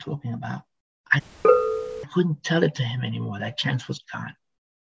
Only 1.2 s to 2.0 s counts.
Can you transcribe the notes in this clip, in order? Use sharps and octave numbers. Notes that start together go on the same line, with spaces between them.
A4 B4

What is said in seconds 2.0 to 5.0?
couldn't tell it to him anymore. That chance was gone.